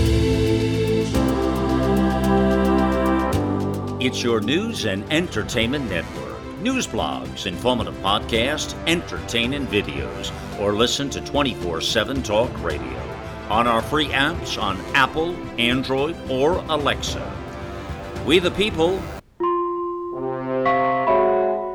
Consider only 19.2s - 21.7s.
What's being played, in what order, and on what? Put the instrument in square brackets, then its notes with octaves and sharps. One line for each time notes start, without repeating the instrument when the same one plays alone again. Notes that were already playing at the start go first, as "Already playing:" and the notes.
[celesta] F4 C6
[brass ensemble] C3
[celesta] F5 C#6 B6
[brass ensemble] G#3 F#4 [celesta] C#5 E5 B5